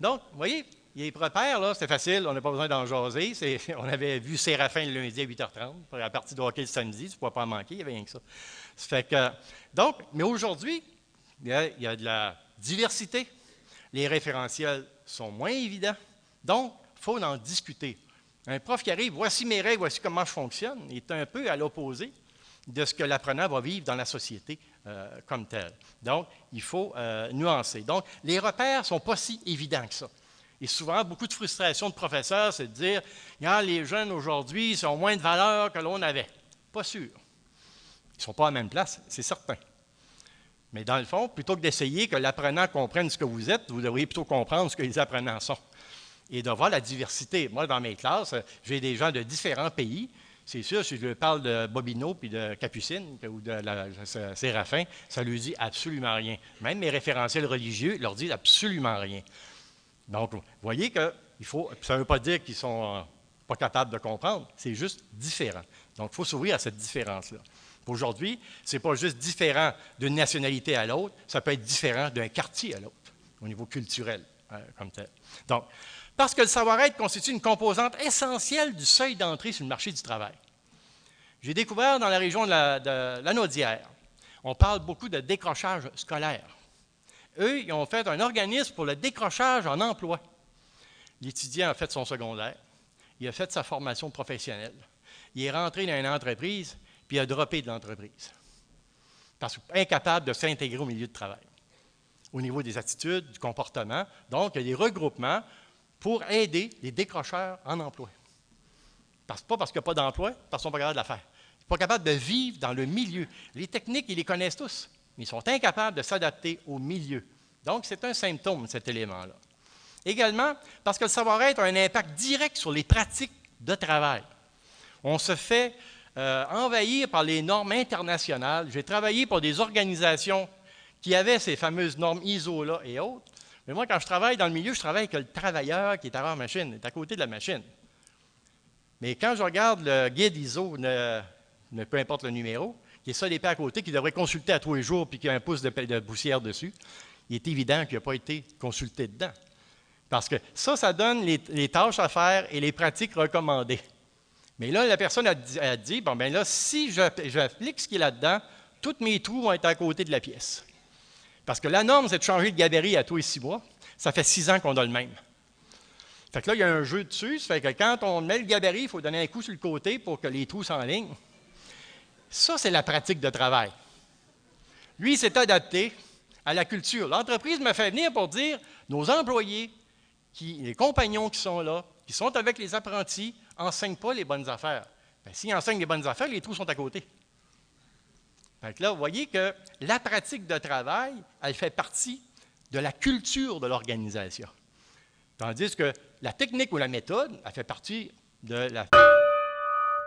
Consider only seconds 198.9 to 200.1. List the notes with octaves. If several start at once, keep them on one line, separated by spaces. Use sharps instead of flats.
D5 D#6 F#6